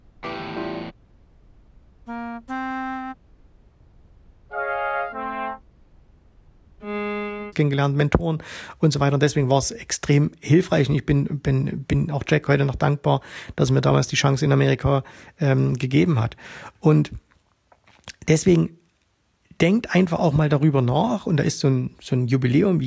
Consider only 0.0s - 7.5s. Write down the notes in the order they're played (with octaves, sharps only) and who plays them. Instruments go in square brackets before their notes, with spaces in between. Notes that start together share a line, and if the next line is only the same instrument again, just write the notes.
[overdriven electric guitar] E2 A2 [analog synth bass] E3 [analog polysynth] G4
[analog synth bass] G#1
[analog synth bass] G3 [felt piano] E4 F4 C6
[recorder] A#3
C4
[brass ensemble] G#4 C#5 D#5 F5
A3 C4
[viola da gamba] G#3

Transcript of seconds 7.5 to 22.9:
kennengelernt, Mentoren und so weiter. Und deswegen war es extrem hilfreich und ich bin, bin, bin auch Jack heute noch dankbar, dass er mir damals die Chance in Amerika ähm, gegeben hat. Und deswegen denkt einfach auch mal darüber nach und da ist so ein, so ein Jubiläum wie